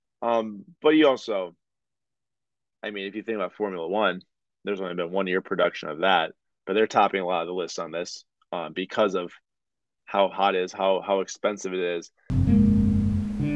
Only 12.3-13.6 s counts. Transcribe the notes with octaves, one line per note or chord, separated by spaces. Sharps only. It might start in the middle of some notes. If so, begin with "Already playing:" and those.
Already playing: G1 F2 C3
G#3 A#3
D3